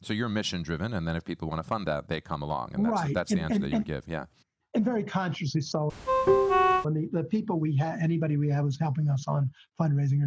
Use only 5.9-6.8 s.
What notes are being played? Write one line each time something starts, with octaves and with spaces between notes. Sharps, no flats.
C5
G4 C5
F#4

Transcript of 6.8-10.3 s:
And the, the people we have, anybody we have, is helping us on fundraising or